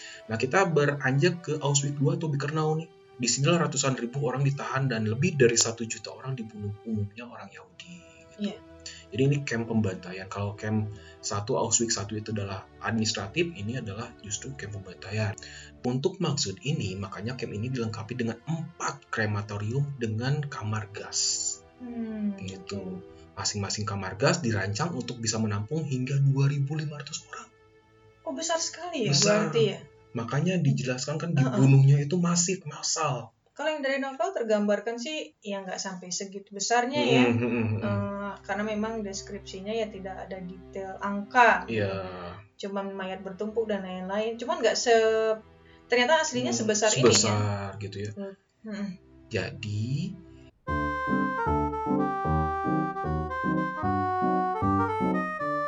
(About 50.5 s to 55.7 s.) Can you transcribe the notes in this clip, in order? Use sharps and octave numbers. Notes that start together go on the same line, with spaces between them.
D2 C5
D3 G3 C4
A#4
D2 A4
A4
D3 G3 C4
G4
D#2
D#3 F#3 C4 D#4
G4
D#2 F#4
C5
D#3 F#3 C4 D#4
C5
D#4
G2 F#4
F#3 C4 D#4
A4
G2 G4
A#4
A4
F#3 C4 D#4
D#5
D3 D5